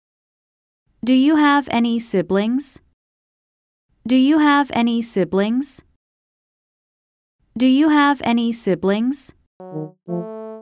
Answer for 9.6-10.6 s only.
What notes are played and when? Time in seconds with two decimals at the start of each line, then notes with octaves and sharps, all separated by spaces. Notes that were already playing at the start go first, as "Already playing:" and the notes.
Already playing: F#3
9.73 D#3
10.08 F3 A3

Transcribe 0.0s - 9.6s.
Do you have any siblings? Do you have any siblings? Do you have any siblings?